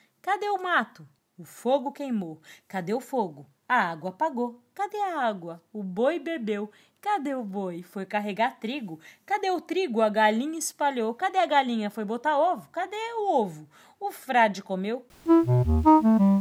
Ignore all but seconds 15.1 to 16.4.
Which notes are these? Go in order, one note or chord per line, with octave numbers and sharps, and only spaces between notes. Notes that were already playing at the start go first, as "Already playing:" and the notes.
E4
B2
D#2
D#4
A3
G3